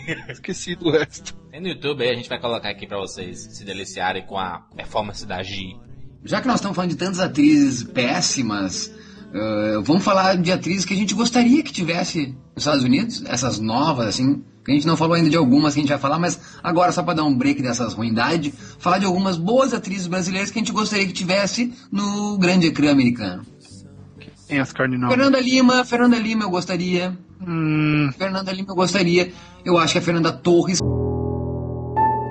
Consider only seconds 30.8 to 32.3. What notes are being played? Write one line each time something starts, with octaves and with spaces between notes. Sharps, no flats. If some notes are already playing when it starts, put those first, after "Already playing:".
Already playing: E1 E2
A5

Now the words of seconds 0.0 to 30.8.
Esqueci do resto. Tem no YouTube aí, a gente vai colocar aqui pra vocês se deliciarem com a performance da G. Já que nós estamos falando de tantas atrizes péssimas, eh, vamos falar de atrizes que a gente gostaria que tivesse nos Estados Unidos, essas novas, assim, que a gente não falou ainda de algumas que a gente vai falar, mas agora, só para dar um break dessas ruindades, falar de algumas boas atrizes brasileiras que a gente gostaria que tivesse no grande ecrã americano. Em as Cardinal. Fernanda Lima, Fernanda Lima eu gostaria. Hum, Fernanda Lima eu gostaria. Eu acho que a Fernanda Torres.